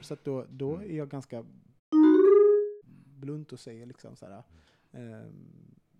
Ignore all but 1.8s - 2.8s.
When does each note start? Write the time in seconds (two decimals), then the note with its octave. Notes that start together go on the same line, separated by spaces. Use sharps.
1.92 D#4
2.03 F#4
2.14 G4
2.25 G#4